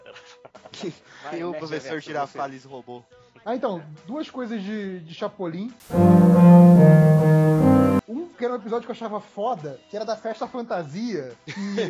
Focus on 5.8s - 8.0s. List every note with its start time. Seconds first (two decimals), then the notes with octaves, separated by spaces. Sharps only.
5.91 G2 F3
6.33 F3
6.75 D#3
7.17 D#3
7.58 G2 C4